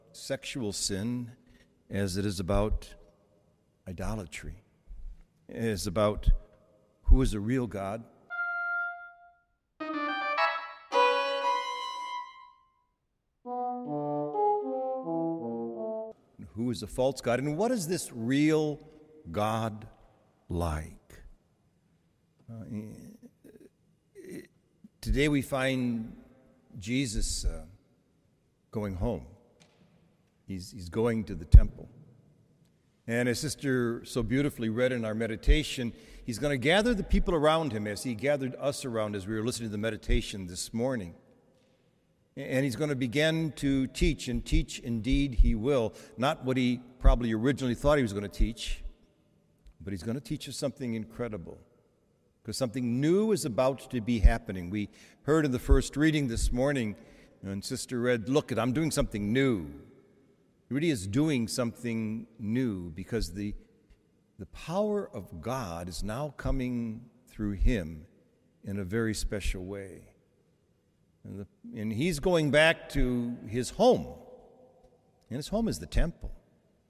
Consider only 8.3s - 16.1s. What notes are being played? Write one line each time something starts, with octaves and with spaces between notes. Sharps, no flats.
F5
D#4
D4
G5
D5
E5 G#5 A#5 B5 C#6 E6
C#4 B4
B5 C6
B3
D3
G#4
C4
E3
A#2
A3